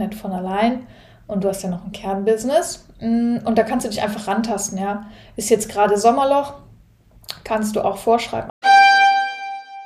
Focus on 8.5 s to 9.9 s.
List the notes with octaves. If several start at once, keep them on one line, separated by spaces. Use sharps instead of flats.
G5